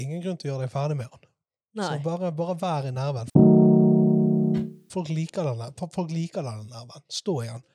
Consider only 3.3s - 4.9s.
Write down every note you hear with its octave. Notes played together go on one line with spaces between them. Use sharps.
D#3 F#3 A3 D#4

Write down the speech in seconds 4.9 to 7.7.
Folk liker den, folk liker den nerven. Stå i den.